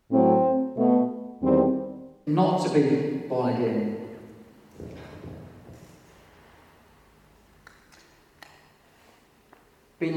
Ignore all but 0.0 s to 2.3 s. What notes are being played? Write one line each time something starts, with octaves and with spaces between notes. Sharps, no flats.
A2 F#3 A3 C4
B2 A3
E2 D#3 G3 C4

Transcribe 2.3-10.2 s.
not to be born again. Being